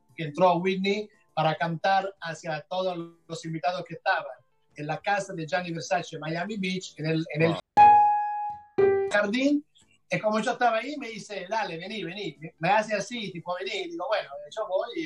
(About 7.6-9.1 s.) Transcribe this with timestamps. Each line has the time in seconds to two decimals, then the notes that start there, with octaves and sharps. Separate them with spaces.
7.77 G#5
8.78 G4